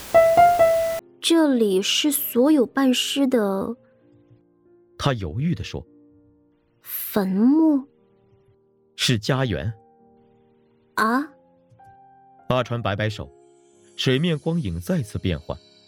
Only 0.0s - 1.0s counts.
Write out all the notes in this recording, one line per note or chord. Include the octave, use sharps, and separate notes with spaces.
E5
F5
E5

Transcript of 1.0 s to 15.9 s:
这里是所有半尸的。他犹豫地说：“坟墓是家园。”啊！阿川摆摆手，水面光影再次变换，